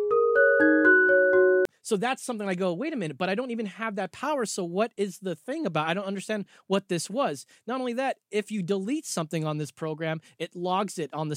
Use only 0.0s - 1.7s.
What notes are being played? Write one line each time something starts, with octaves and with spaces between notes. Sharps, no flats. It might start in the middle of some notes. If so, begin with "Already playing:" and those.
Already playing: G#4
A#4 D#6
C#5 F#6
D#4 G#6
F#4 F#6
C#5
F#4